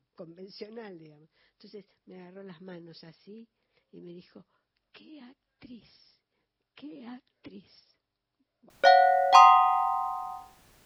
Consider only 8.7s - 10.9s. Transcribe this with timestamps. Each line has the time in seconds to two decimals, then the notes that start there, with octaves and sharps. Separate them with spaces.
8.84 C#5 F5 F#5
9.33 F#5 G5 A#5 C6 D#6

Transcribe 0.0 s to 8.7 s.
convencional, digamos. Entonces me agarró las manos así y me dijo, qué actriz, qué actriz